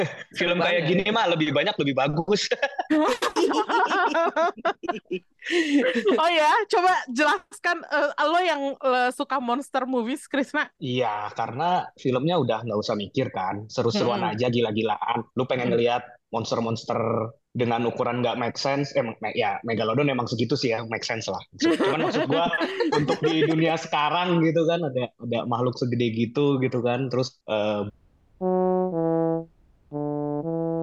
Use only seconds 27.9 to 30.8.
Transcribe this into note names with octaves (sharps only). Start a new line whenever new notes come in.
F#3
E3
D3
E3